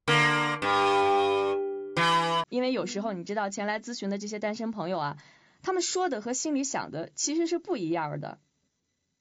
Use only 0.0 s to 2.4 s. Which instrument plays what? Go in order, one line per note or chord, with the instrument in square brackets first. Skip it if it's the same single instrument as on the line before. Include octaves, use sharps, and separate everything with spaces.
[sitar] D3 A#3
G2
E3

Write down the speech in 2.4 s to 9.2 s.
因为有时候你知道前来咨询的这些单身朋友啊，他们说的和心里想的其实是不一样的。